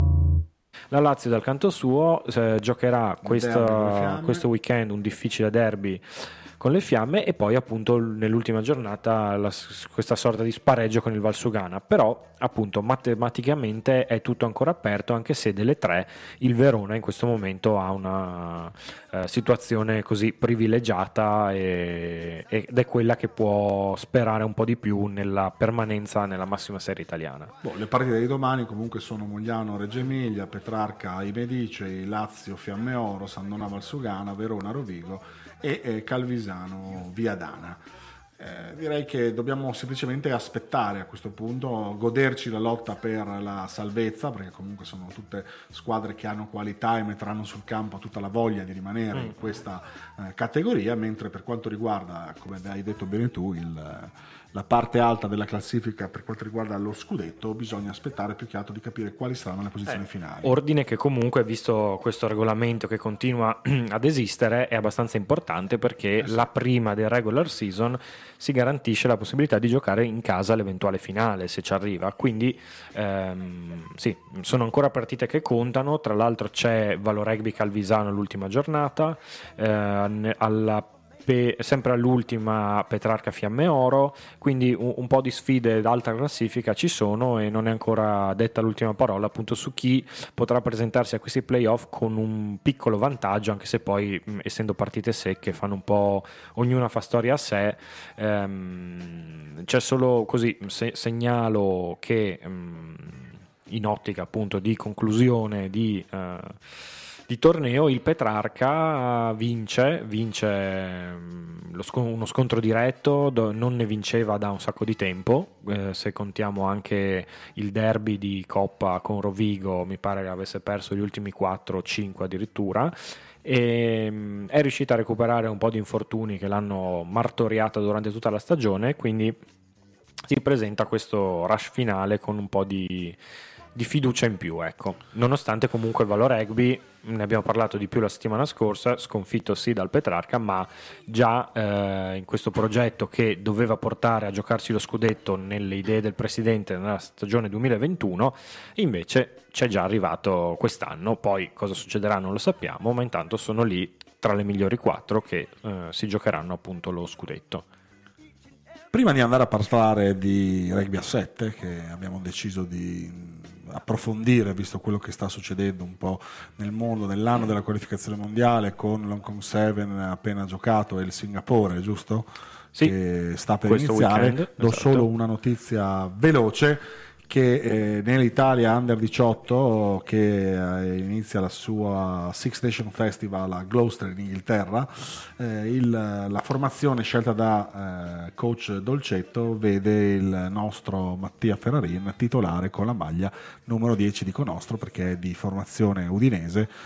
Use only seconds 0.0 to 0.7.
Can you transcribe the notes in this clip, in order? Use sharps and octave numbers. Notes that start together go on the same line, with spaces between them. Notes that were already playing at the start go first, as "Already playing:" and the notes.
Already playing: E2 C#3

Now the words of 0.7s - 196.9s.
La Lazio dal canto suo eh, giocherà derby fiamme. questo weekend un difficile derby con le fiamme e poi appunto nell'ultima giornata la- questa sorta di spareggio con il Valsugana. Però appunto matematicamente è tutto ancora aperto anche se delle tre il Verona in questo momento ha una eh, situazione così privilegiata e- ed è quella che può sperare un po' di più nella permanenza nella massima serie italiana. Boh, le partite di domani comunque sono Mogliano Reggio Emilia, Petrarca i Medici, Lazio Fiamme Oro, Sandona Valsugana, Verona Rovigo e eh, Calvisano Viadana. Eh, direi che dobbiamo semplicemente aspettare a questo punto, goderci la lotta per la salvezza, perché comunque sono tutte squadre che hanno qualità e metteranno sul campo tutta la voglia di rimanere in questa eh, categoria, mentre per quanto riguarda, come hai detto bene tu, il, la parte alta della classifica per quanto riguarda lo scudetto, bisogna aspettare più che altro di capire quali saranno le posizioni finali. Ordine che comunque, visto questo regolamento che continua ad esistere, è abbastanza importante perché la prima del regular season si garantisce la possibilità di giocare in casa l'eventuale finale se ci arriva. Quindi ehm, sì, sono ancora partite che contano. Tra l'altro c'è Valo Rugby Calvisano l'ultima giornata, eh, alla pe- sempre all'ultima Petrarca Fiamme Oro, quindi un, un po' di sfide d'alta classifica ci sono e non è ancora detta l'ultima parola appunto su chi potrà presentarsi a questi playoff con un piccolo vantaggio, anche se poi mh, essendo partite secche fanno un po' ognuna fa storia a sé. Ehm, c'è solo così, se- segnalo che mh, in ottica appunto di conclusione di... eh, di torneo il Petrarca vince, vince mm, sco- uno scontro diretto, do- non ne vinceva da un sacco di tempo, eh, se contiamo anche il derby di Coppa con Rovigo, mi pare che avesse perso gli ultimi 4 o 5 addirittura. E mm, è riuscita a recuperare un po' di infortuni che l'hanno martoriata durante tutta la stagione, quindi si presenta questo rush finale con un po' di, di fiducia in più, ecco. Nonostante comunque il Valo Rugby, ne abbiamo parlato di più la settimana scorsa, sconfitto sì dal Petrarca, ma già eh, in questo progetto che doveva portare a giocarsi lo scudetto nelle idee del presidente nella stagione 2021, invece c'è già arrivato quest'anno, poi cosa succederà non lo sappiamo, ma intanto sono lì tra le migliori quattro che eh, si giocheranno appunto lo scudetto. Prima di andare a parlare di rugby a 7, che abbiamo deciso di approfondire, visto quello che sta succedendo un po' nel mondo nell'anno della qualificazione mondiale con l'Hong Kong 7 appena giocato e il Singapore, giusto? Sì, che sta per questo iniziare. weekend, Do esatto. solo una notizia veloce che eh, nell'Italia Under 18 che eh, inizia la sua Six Nation Festival a Gloucester in Inghilterra eh, il- la formazione scelta da eh, coach Dolcetto vede il nostro Mattia Ferrarin titolare con la maglia numero 10 dico nostro perché è di formazione udinese